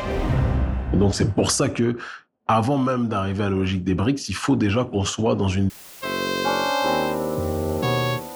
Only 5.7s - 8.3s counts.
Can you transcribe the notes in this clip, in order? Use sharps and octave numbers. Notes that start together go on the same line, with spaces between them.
F#1 C5 E5 C#6
C#4 D4
D#2 C4 E4
F2
B2 B3 C#5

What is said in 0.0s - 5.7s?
Donc, c'est pour ça que, avant même d'arriver à la logique des BRICS, il faut déjà qu'on soit dans une